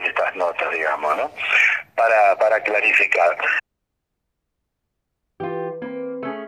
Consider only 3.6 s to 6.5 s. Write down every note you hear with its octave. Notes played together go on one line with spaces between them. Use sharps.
E3 F4 G4
A#3 C4 A#4 B4
A3 C#4 G#4